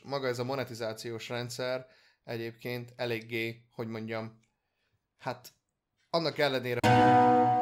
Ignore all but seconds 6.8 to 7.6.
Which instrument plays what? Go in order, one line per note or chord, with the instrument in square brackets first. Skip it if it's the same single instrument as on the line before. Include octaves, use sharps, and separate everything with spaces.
[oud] B2 B3 D#4